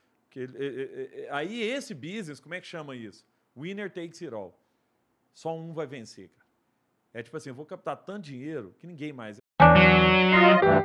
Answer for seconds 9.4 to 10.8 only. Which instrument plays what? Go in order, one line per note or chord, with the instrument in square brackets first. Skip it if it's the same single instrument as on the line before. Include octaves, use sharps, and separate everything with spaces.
[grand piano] E2 [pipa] C#4 D4
[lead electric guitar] F#3
[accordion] F4 D#5 [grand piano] C7
[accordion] D2 G2 E3 [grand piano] G4